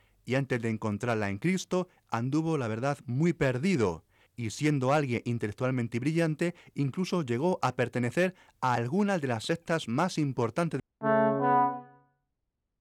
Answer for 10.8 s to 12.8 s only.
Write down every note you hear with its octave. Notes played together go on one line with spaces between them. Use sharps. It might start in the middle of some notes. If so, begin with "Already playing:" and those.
C#3 A3
B3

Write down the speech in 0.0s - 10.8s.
y antes de encontrarla en Cristo, anduvo la verdad muy perdido, y siendo alguien intelectualmente brillante, incluso llegó a pertenecer a algunas de las sectas más importantes